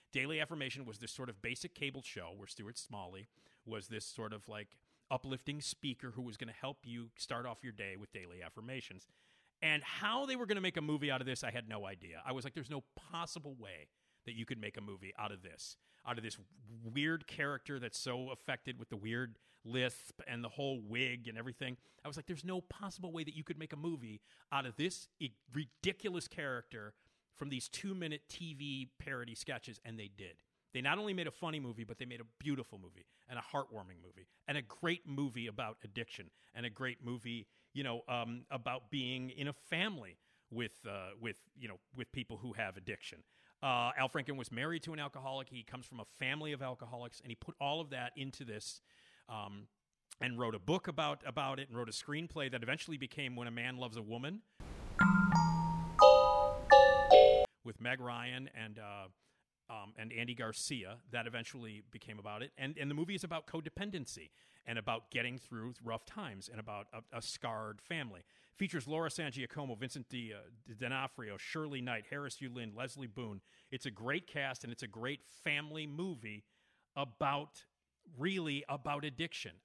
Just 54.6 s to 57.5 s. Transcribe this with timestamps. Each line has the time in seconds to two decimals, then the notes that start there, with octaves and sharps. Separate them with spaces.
54.99 F3 G3 F6
55.32 E3 A#5
55.99 C5 D5 G#5 B5 D#6
56.70 C5 C#5 G#5 D6 A6
57.11 G#4 A#4 C5 D5 F#5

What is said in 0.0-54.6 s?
Daily Affirmation was this sort of basic cable show where Stuart Smalley was this sort of like uplifting speaker who was going to help you start off your day with daily affirmations. And how they were going to make a movie out of this, I had no idea. I was like, there's no possible way that you could make a movie out of this, out of this weird character that's so affected with the weird lisp and the whole wig and everything. I was like, there's no possible way that you could make a movie out of this ridiculous character from these two minute TV parody sketches. And they did. They not only made a funny movie, but they made a beautiful movie and a heartwarming movie and a great movie about addiction and a great movie, you know, um, about being in a family with uh, with you know with people who have addiction. Uh, Al Franken was married to an alcoholic. He comes from a family of alcoholics, and he put all of that into this. Um, and wrote a book about about it, and wrote a screenplay that eventually became "When a Man Loves a Woman"